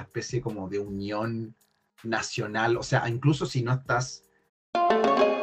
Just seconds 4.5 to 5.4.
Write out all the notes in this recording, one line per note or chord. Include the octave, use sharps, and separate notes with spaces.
F4
A3
C#3 C#5
C4 G#4 D#5